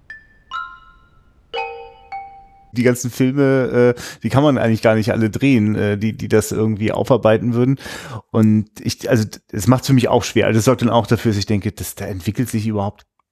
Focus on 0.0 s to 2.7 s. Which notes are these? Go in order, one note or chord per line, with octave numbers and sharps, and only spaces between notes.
A6
C6 E6 F6
A#4 C5 G5 A5
G5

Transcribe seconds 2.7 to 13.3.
die ganzen Filme, äh, die kann man eigentlich gar nicht alle drehen, äh, die, die das irgendwie aufarbeiten würden. Und ich, also es macht für mich auch schwer. Also das sorgt dann auch dafür, dass ich denke, dass da entwickelt sich überhaupt